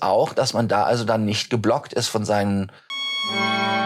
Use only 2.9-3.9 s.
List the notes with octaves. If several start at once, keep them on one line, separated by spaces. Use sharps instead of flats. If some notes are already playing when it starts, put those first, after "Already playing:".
Already playing: C#6
A2 G3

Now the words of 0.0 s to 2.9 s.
auch, dass man da also dann nicht geblockt ist von seinen